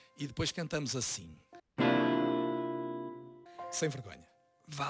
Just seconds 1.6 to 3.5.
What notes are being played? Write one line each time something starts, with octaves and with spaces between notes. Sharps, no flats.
C3 A#3 D4 E4 F4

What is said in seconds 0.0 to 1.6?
E depois cantamos assim,